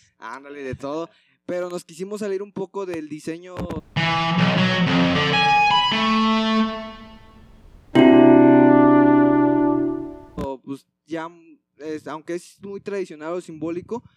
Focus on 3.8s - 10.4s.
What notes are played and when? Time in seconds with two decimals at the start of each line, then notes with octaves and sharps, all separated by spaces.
3.97 E3
4.38 B1
4.58 F#3
4.87 F2
5.15 D3
5.34 G#5
5.71 B5
5.92 A3
7.95 C3 D4 E4 F#4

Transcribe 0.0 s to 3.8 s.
Ándale, de todo. Pero nos quisimos salir un poco del diseño,